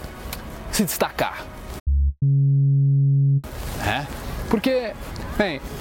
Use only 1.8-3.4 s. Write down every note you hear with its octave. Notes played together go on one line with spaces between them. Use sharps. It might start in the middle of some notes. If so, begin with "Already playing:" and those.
C#2
C#3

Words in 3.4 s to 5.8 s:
né? Porque, bem,